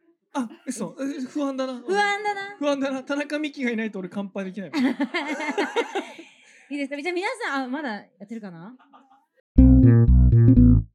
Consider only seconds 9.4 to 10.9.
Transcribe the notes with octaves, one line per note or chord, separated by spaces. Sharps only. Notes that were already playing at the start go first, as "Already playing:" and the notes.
B1 C4
A#2
B1
A#2
C4
A1 B3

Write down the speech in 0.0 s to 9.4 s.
あ嘘。え不安だな。不安だな。不安だな。田中美希がいないと俺乾杯できないいいですか？じゃあ皆さん、あ、まだやってるかな？